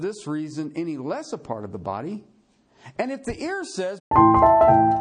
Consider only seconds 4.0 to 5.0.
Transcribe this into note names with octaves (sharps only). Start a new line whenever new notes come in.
A5
A2 E3 G5 C6
C6
E5 A5
E5
A2 E3 G5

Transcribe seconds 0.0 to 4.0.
this reason any less a part of the body. And if the ear says,